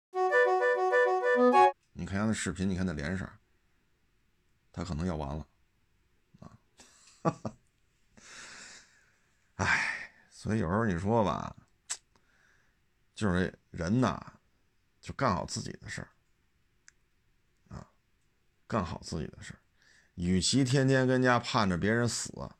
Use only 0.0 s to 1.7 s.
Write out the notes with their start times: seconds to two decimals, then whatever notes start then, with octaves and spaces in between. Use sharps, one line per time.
0.15 F#4
0.31 B4 D5
0.46 F#4
0.60 B4 D5
0.76 F#4
0.91 B4 D5
1.06 F#4
1.22 B4 D5
1.36 B3
1.52 F#4 C#5 G#5